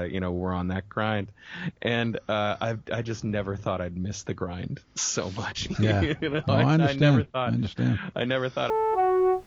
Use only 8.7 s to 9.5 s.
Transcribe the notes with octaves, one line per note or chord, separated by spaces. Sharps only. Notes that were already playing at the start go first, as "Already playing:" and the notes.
Already playing: A4
F#4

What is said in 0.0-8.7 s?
you know we're on that grind, and uh, I I just never thought I'd miss the grind so much. Yeah. you know, Oh, I understand. never thought I understand. I never thought